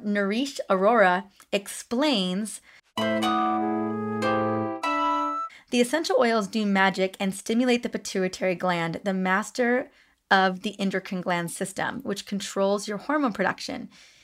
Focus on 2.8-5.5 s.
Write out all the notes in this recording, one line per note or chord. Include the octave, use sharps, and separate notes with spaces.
A2 C5 E5 B5
E4 D5 F#5 D6 D#6
G#4
E4 G4 C5
D4 E5 B5 E6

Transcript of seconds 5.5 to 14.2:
the essential oils do magic and stimulate the pituitary gland, the master of the endocrine gland system, which controls your hormone production.